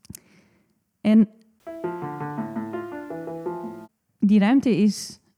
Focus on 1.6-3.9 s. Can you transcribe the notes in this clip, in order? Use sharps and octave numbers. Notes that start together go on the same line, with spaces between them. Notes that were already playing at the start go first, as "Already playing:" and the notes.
E4
F3
D3
D3
A2
A2
F4
D4
E3
E3
F3
A2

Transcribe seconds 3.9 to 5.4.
die ruimte is